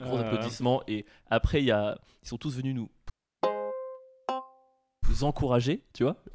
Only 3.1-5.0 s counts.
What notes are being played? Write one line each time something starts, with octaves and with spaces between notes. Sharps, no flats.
G#3 C5
C4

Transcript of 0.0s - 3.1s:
Gros Euh. applaudissements. Et après, il y a, ils sont tous venus nous